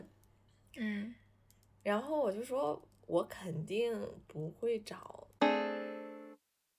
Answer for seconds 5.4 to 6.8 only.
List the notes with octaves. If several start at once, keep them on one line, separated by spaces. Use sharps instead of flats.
A3 C4 D4 G#4